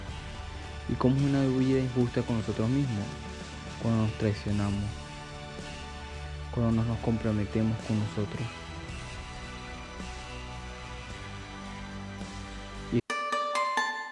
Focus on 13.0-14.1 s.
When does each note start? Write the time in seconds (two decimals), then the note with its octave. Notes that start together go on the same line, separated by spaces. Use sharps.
13.10 D5
13.32 D5
13.55 C6
13.77 A5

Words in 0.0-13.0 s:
¿Y cómo es una vida injusta con nosotros mismos? Cuando nos traicionamos, cuando no nos comprometemos con nosotros. Y